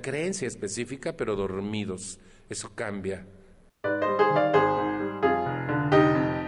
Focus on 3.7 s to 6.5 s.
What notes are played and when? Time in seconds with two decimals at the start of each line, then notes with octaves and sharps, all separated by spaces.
3.84 G#2 B4 D5
4.02 C5 D#5
4.07 G3
4.19 G#4 C5
4.30 D#3
4.36 D5 F5
4.54 G#1 G#4 C5
4.77 G#2
5.00 G3
5.23 F2 F4 G#4
5.46 F1
5.69 D3
5.92 F1 D#4 G4
6.15 F2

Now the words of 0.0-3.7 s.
creencia específica, pero dormidos. Eso cambia